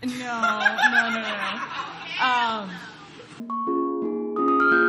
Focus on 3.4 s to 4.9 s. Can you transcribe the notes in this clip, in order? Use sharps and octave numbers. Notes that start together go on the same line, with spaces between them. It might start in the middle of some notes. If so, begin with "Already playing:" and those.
Already playing: A#3
C#6
C#4 F4 G#4
A#3 D#4 G#4
C#4 F4 G#4 D#6
D#6
F6
A#3 F4 G#4 G6